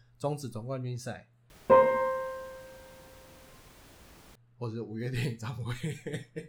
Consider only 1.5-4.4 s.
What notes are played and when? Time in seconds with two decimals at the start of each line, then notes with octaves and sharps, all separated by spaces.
1.70 C5 A#5 C6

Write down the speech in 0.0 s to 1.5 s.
中止总冠军赛，